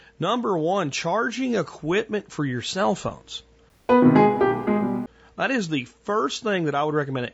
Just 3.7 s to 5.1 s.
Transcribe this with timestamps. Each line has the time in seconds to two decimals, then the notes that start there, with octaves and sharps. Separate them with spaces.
3.89 B3 B4
4.02 C3 D#3
4.15 G#3 G#4
4.41 B1 G4
4.67 G#3 G#4
4.80 B2 G3